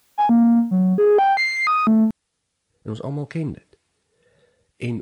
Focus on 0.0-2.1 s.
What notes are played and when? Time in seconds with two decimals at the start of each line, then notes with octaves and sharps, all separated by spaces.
0.18 G#5
0.29 A#3
0.71 F#3
0.98 G#4
1.18 G5
1.37 C7
1.67 D#6
1.87 A3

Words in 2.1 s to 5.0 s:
En ons almal ken dit. En